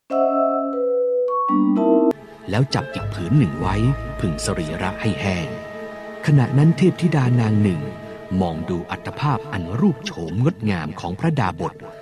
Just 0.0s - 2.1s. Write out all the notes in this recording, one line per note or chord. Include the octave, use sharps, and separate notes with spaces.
C#4 C5 D#5 E5 F#5 E6
B4
C#6
G3 A#3 B3 D4
C4 D#4 E4 A#4 E5 A5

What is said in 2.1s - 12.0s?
แล้วจับอีกผืนหนึ่งไว้ผึ่งสรีระให้แห้งขณะนั้นเทพธิดานางหนึ่งมองดูอัตภาพอันรูปโฉมงดงามของพระดาบท